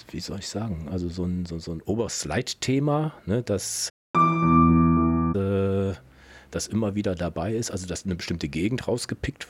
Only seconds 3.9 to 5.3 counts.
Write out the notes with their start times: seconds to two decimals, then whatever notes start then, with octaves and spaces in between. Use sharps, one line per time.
4.15 E3 D6
4.42 E2
4.69 E3
4.97 E3